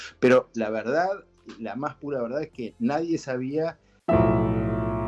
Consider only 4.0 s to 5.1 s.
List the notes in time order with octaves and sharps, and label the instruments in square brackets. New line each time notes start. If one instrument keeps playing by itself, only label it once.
[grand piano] B1 A2 F3 E5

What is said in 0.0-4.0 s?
Pero la verdad, la más pura verdad es que nadie sabía